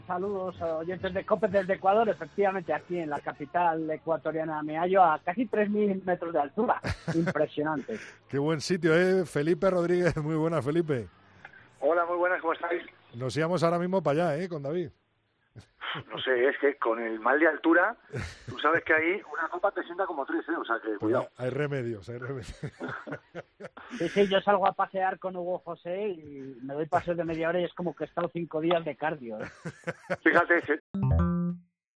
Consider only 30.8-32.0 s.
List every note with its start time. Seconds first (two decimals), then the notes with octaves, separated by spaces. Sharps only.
30.94 G3
31.03 C3
31.11 E2
31.19 F3